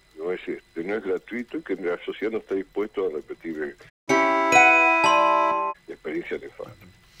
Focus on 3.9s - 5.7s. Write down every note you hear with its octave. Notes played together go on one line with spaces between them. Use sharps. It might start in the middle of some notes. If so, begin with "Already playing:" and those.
C#4 E4 G4 C#7
B4 F#5 D#7
G3 A5 C6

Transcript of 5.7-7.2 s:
la experiencia nefasta.